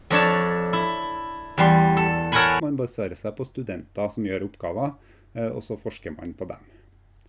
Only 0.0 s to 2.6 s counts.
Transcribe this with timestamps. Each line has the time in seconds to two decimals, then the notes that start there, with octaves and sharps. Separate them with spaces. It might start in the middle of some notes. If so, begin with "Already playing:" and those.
0.10 F2 D4 C#5 A5
0.73 E4
1.58 E2 G3 C6
1.97 A4
2.32 A4 A#4 C#5 F#5 G#5 B5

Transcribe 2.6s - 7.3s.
Man baserer seg på studenter som gjør oppgaver, eh, og så forsker man på dem.